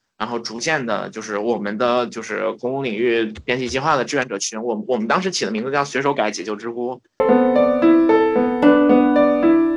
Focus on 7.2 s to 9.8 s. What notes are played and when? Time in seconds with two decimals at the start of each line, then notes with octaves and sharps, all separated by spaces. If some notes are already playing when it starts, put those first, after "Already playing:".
Already playing: C4 A4
7.29 B3
7.55 D5
7.82 E4
8.09 A4
8.36 B3
8.62 D4 B4
8.89 B3
9.16 D5
9.43 E4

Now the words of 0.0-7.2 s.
然后逐渐的，就是我们的就是公共领域编辑计划的志愿者群，我我们当时起的名字叫“随手改解救知乎”，